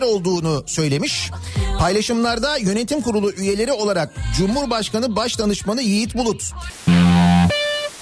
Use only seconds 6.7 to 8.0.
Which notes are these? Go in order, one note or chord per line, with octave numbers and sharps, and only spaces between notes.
F2
D5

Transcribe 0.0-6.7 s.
olduğunu söylemiş. Paylaşımlarda yönetim kurulu üyeleri olarak Cumhurbaşkanı Başdanışmanı Yiğit Bulut,